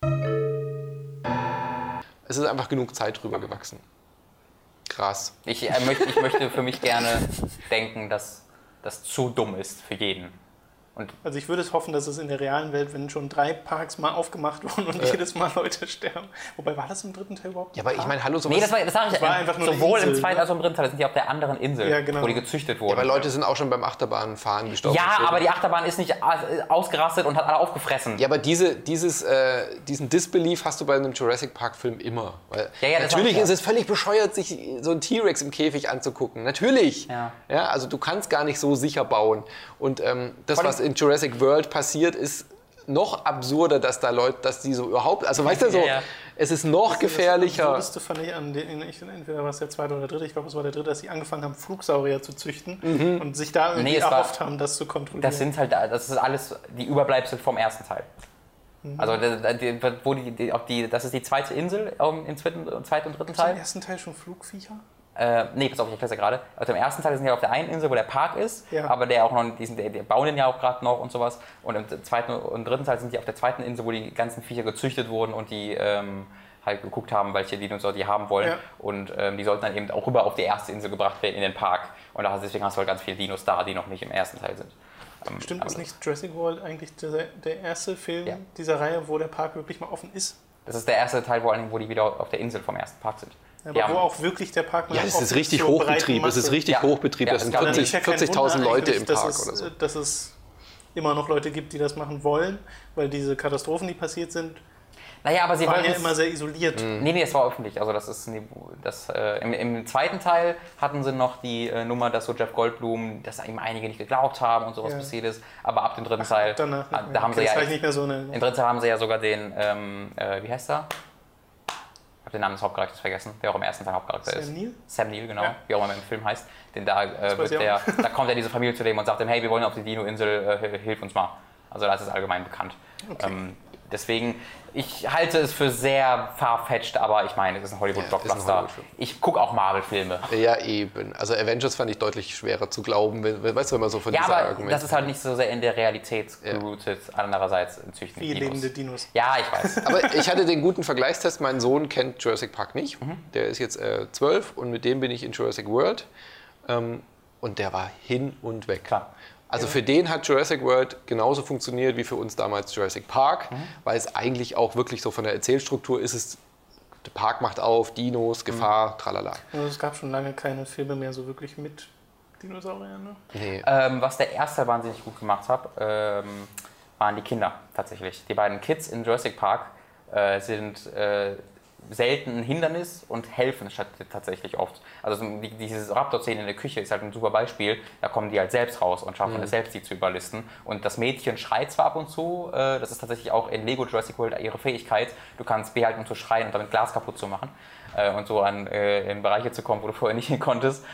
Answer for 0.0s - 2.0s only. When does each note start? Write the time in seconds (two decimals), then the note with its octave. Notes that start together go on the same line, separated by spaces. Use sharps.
0.03 C#3 E4 D#5
0.23 E4 A4 C#5
1.24 F2 B2 D5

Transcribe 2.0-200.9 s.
Es ist einfach genug Zeit drüber gewachsen. Krass. Ich, äh, möchte, ich möchte für mich gerne denken, dass das zu dumm ist für jeden. Und Also ich würde es hoffen, dass es in der realen Welt, wenn schon drei Parks mal aufgemacht wurden und jedes Mal Leute sterben. Wobei war das im dritten Teil überhaupt? Ja, aber ich meine, hallo, sowas. Nee, das, war, das sage ich war ähm, einfach nur sowohl im Insel, zweiten ne? als auch im dritten Teil sind die auf der anderen Insel, Ja, genau. wo die gezüchtet wurden. aber Leute sind auch schon beim Achterbahnfahren gestorben. ja, aber die Achterbahn ist nicht äh, ausgerastet und hat alle aufgefressen. Ja, aber diese, dieses, äh, diesen Disbelief hast du bei einem Jurassic Park-Film immer. Weil Ja, ja, das natürlich ist ja. es völlig bescheuert, sich so einen T-Rex im Käfig anzugucken. Natürlich. Ja. Ja, also du kannst gar nicht so sicher bauen. Und ähm, das, was in Jurassic World passiert, ist noch absurder, dass da Leute, dass die so überhaupt, also weißt du so, Ja, ja. es ist noch Das gefährlicher. Absurdeste fand ich an den, ich, entweder war es der zweite oder der dritte, ich glaube es war der dritte, dass sie angefangen haben, Flugsaurier zu züchten und sich da irgendwie Nee, es war- erhofft haben, das zu kontrollieren. Das sind halt, das ist alles die Überbleibsel vom ersten Teil. Mhm. Also, die, wo die, die, auch die, das ist die zweite Insel ähm, im zweiten, zweiten und dritten Im Teil. ersten Teil schon Flugviecher? Äh, nee, pass auf, ich erkläre gerade. Also im ersten Teil sind ja auf der einen Insel, wo der Park ist, Ja. aber der auch noch, diesen, der, der bauen den ja auch gerade noch und sowas. Und im zweiten und dritten Teil sind die auf der zweiten Insel, wo die ganzen Viecher gezüchtet wurden und die ähm, halt geguckt haben, welche Dinosaurier die haben wollen. Ja. Und ähm, die sollten dann eben auch rüber auf die erste Insel gebracht werden in den Park. Und da, deswegen hast du halt ganz viele Dinos da, die noch nicht im ersten Teil sind. Ähm, Stimmt, ist nicht Jurassic World eigentlich der, der erste Film Ja. dieser Reihe, wo der Park wirklich mal offen ist? Das ist der erste Teil, vor allem, wo die wieder auf der Insel vom ersten Park sind. Aber haben- wo auch wirklich der Park mal Ja, das ist richtig Hochbetrieb. Es ist richtig Ja. Hochbetrieb. Ja, das es sind gab- Dann 40 ist ja kein 40.000 Wunder Leute eigentlich, im dass Park es, oder so. Dass es immer noch Leute gibt, die das machen wollen, weil diese Katastrophen, die passiert sind, Naja, aber sie waren ja immer sehr isoliert. Nee, nee, es war öffentlich. Also das ist das, äh, im, im zweiten Teil hatten sie noch die äh, Nummer, dass so Jeff Goldblum, dass ihm einige nicht geglaubt haben und sowas Ja. passiert ist. Aber ab dem dritten Teil, Danach da mehr. haben sie Okay, ja, das war nicht mehr so eine. im dritten Teil haben sie ja sogar den, ähm, äh, wie heißt er? Ich habe den Namen des Hauptcharakters vergessen, der auch im ersten Teil Hauptcharakter Sam ist. Neill? Sam Neill, genau, Ja. wie auch immer im Film heißt. Denn da, äh, wird der, da kommt ja diese Familie zu dem und sagt ihm, hey, wir wollen auf die Dino-Insel, äh, hilf uns mal. Also das ist allgemein bekannt. Okay. Ähm, deswegen, ich halte es für sehr farfetched, aber ich meine, es ist ein Ja, ist ein Hollywood-Blockbuster. Hollywood-Film. ich gucke auch Marvel-Filme. Ja, eben. Also Avengers fand ich deutlich schwerer zu glauben, wenn, weißt du, wenn man so von Ja, dieser aber Argument... das ist halt nicht so sehr in der Realität Ja. gerootet. Andererseits züchten Wie die Dinos. lebende Dinos. Ja, ich weiß. Aber ich hatte den guten Vergleichstest. Mein Sohn kennt Jurassic Park nicht. Der ist jetzt äh, zwölf und mit dem bin ich in Jurassic World. Ähm, und der war hin und weg. Klar. Also für den hat Jurassic World genauso funktioniert wie für uns damals Jurassic Park, weil es eigentlich auch wirklich so von der Erzählstruktur ist es, der Park macht auf, Dinos, Gefahr, tralala. Also es gab schon lange keine Filme mehr so wirklich mit Dinosauriern. Ne? Nee. Ähm, was der erste wahnsinnig gut gemacht hat, ähm, waren die Kinder tatsächlich. Die beiden Kids in Jurassic Park äh, sind äh, selten ein Hindernis und helfen statt tatsächlich oft. Also die, diese Raptor-Szene in der Küche ist halt ein super Beispiel. Da kommen die halt selbst raus und schaffen es selbst, die zu überlisten. Und das Mädchen schreit zwar ab und zu, äh, das ist tatsächlich auch in Lego Jurassic World ihre Fähigkeit. Du kannst behalten, um zu schreien und damit Glas kaputt zu machen. Äh, und so an, äh, in Bereiche zu kommen, wo du vorher nicht hin konntest.